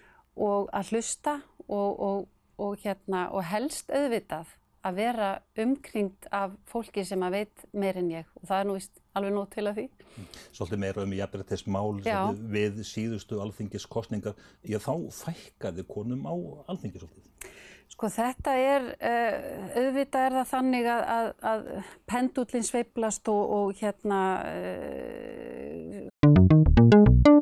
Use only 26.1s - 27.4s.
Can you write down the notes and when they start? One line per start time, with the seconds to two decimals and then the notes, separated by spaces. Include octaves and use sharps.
26.23 D3
26.36 F#2
26.50 D#3
26.66 D1
26.77 A#2
26.92 G#3
27.06 B1
27.25 D4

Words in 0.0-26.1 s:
og að hlusta og, og, og, hérna, og helst auðvitað að vera umkringt af fólki sem að veit meir en ég. Og það er nú vist alveg nóg til að því. Svolítið meira um jafnbrettismál við síðustu alþingiskostningar. Ég þá fækkaði konum á alþingi svolítið. Sko þetta er, uh, auðvitað er það þannig að, að, að pendullin sveiplast og, og hérna uh,